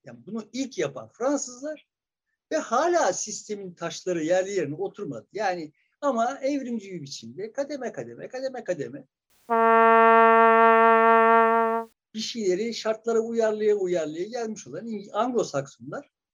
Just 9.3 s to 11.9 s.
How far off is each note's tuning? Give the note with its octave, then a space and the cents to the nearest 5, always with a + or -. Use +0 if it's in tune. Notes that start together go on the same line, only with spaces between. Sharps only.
A#3 -45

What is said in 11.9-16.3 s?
bir şeyleri şartlara uyarlaya uyarlaya gelmiş olan Anglo-Saksonlar